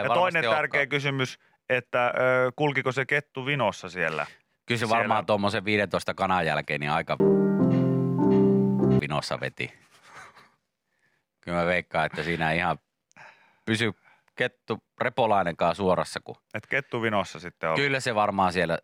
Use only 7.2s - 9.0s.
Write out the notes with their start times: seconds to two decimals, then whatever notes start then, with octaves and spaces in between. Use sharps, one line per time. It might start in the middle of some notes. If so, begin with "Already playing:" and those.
Already playing: D#3 G3 D4 G4 A#4
7.59 C3 F3 C4
8.18 C3 G3 D4
8.79 C3 G3 C4 G4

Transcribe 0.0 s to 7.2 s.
Ei ja varmasti toinen olekaan. tärkeä kysymys, että ö, kulkiko se kettu vinossa siellä? Kyllä se siellä- varmaan tuommoisen 15 kanan jälkeen niin aika